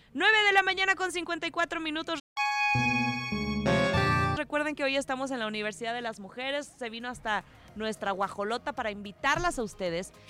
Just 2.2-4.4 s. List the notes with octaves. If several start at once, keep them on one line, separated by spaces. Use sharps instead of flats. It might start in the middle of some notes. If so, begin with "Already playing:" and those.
G#5 C#6
B2 A#3
D2 G#3
C3 F3 C#5
F2 A#2 D3 G4 A5 D6